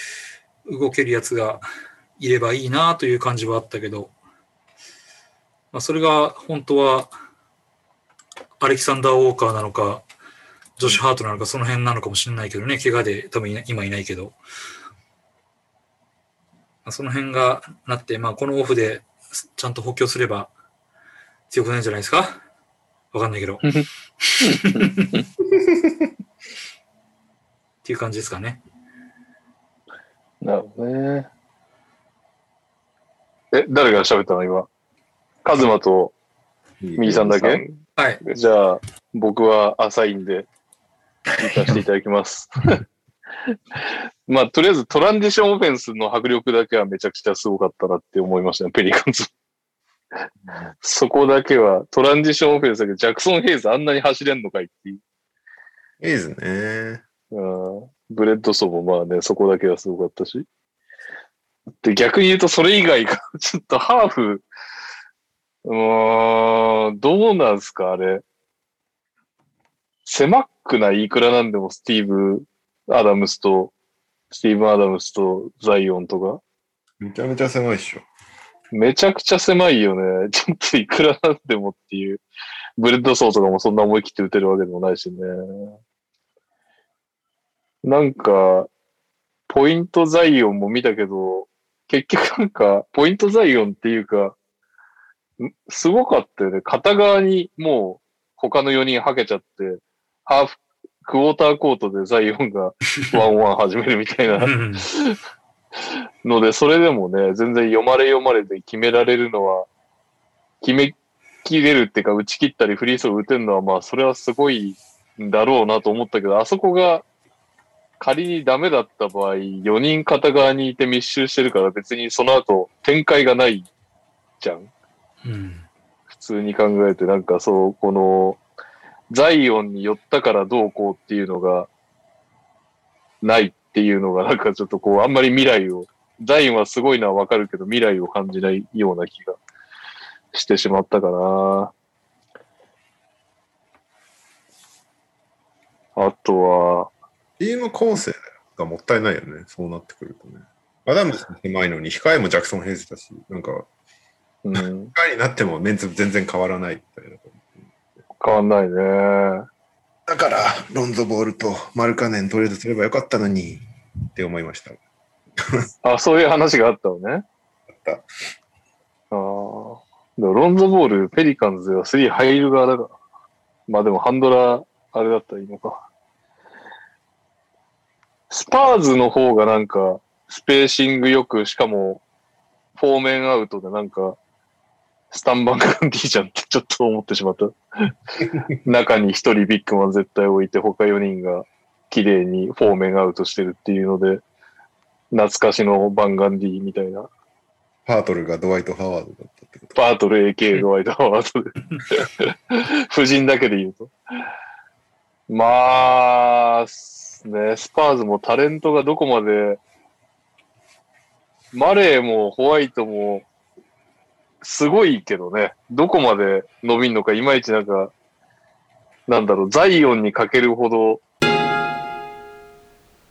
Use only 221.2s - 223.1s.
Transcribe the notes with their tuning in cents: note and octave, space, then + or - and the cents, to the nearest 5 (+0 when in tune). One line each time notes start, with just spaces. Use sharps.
G#4 +0 F5 +0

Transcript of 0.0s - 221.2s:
動けるやつがいればいいなという感じはあったけど、まあ、それが本当はアレキサンダー・ウォーカーなのか、ジョシュ・ハートなのか、その辺なのかもしれないけどね、怪我で多分今いないけど、まあ、その辺がなって、まあ、このオフでちゃんと補強すれば強くないんじゃないですか？わかんないけど。っていう感じですかね。なるほどね。え、誰が喋ったの今？カズマと右さんだけ？はい。じゃあ、僕は浅いんで、行かせていただきます。まあ、とりあえずトランジションオフェンスの迫力だけはめちゃくちゃすごかったなって思いましたね、ペリカンズ。そこだけは、トランジションオフェンスだけど、ジャクソン・ヘイズあんなに走れんのかいっていう。ヘイズね。うんブレッドソーもまあね、そこだけはすごかったし。で、逆に言うとそれ以外が、 ちょっとハーフ、うーん、どうなんすか、あれ。狭くない？いくらなんでもスティーブ・アダムスと、スティーブン・アダムスとザイオンとか。めちゃめちゃ狭いっしょ。めちゃくちゃ狭いよね。ちょっといくらなんでもっていう。ブレッドソーとかもそんな思い切って打てるわけでもないしね。なんか、ポイントザイオンも見たけど、結局なんか、ポイントザイオンっていうか、んすごかったよね。片側にもう他の4人はけちゃって、ハーフ、クォーターコートでザイオンがワンオンワン始めるみたいなうんので、それでもね、全然読まれ読まれで決められるのは、決めきれるっていうか、打ち切ったりフリースロー打てるのは、まあ、それはすごいんだろうなと思ったけど、あそこが 仮にダメだった場合、4人片側にいて密集してるから別にその後展開がない じゃん。うん。普通に考えて、なんかそう、この、ザイオンに寄ったからどうこうっていうのが、ないっていうのが、なんかちょっとこう、あんまり未来を、ザイオンはすごいのはわかるけど、未来を感じないような気がしてしまったかな。あとは、チーム構成がもったいないよね。そうなってくるとね。アダムス狭いのに、控えもジャクソン・ヘイズだし、なんか、うん、控えになってもメンツ全然変わらないみたいな。変わんないね。だから、ロンゾボールとマルカネントレードすればよかったのに、って思いました。あ、そういう話があったのね。あった。ああ。ロンゾボール、ペリカンズでは3入る側だから。まあでもハンドラー、あれだったらいいのか。スパーズの方がなんか、スペーシングよく、しかも、フォーメンアウトでなんか、スタンバンガンディじゃんってちょっと思ってしまった。中に一人ビッグマン絶対置いて、他4人が 綺麗にフォーメンアウトしてるっていうので、懐かしのバンガンディみたいな。パートルがドワイト・ハワードだったってこと。パートル AK ドワイトハワードで。夫人だけで言うと。まあ、すね、スパーズもタレントがどこまで、マレーもホワイトも、すごいけどね、どこまで伸びんのか、いまいちなんか、なんだろう、ザイオンにかけるほど、